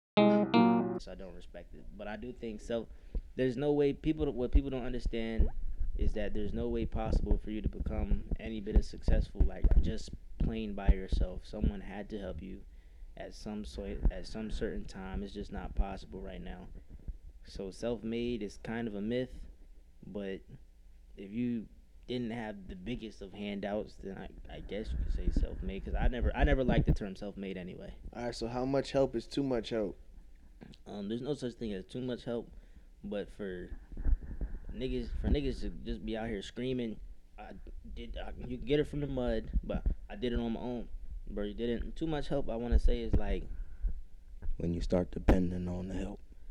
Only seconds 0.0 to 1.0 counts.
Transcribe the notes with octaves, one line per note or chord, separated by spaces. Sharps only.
C2 G#3
A#2 F#3 A#3